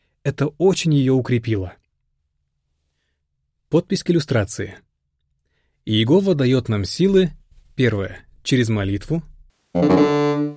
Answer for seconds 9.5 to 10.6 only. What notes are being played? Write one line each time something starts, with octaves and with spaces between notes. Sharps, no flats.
F2
D3
F#2
D3